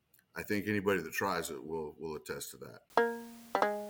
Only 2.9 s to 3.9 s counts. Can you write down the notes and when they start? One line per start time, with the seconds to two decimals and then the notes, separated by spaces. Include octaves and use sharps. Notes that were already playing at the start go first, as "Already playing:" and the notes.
2.97 A#3
3.55 G3
3.62 G#3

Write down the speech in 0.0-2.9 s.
I think anybody that tries it will will attest to that.